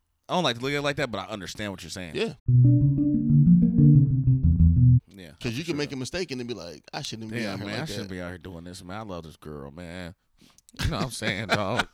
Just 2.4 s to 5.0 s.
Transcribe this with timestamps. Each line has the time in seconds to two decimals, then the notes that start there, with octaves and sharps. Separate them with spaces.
2.48 B2
2.64 D4
2.81 C#3
2.98 D4
3.14 A#3
3.29 D3
3.46 F3
3.62 A#3
3.78 D3
3.95 C3
4.10 C3
4.27 C3
4.43 E2
4.60 E2
4.76 B2